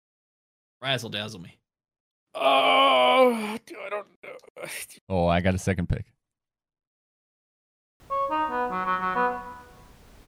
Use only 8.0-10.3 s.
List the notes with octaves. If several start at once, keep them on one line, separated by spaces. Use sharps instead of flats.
C#5
D#4
B3
F#3
F#3
F#3
B3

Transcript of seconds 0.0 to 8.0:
Razzle dazzle me. oh, dude, I don't know. oh, I got a second pick.